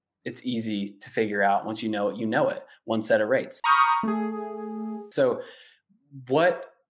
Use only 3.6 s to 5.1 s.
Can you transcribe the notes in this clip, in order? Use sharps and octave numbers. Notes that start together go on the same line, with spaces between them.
A#5 B5 C#6 D#6 F6 G6
A3 G#4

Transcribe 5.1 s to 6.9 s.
So, what